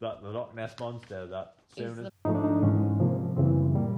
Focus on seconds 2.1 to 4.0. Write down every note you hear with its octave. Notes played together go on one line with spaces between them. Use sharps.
G#2 F3 A3 D#4
D4
D#4
G#2 E3 G#3 C#4
C3 F3 A#3
F#2 C#3 E3 G3 C4
A#2 G3 A#3